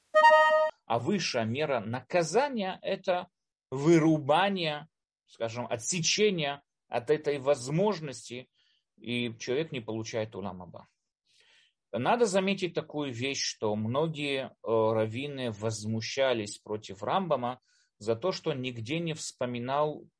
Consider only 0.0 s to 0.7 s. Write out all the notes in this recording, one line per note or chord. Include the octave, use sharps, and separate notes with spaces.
D#5
A#5
D#5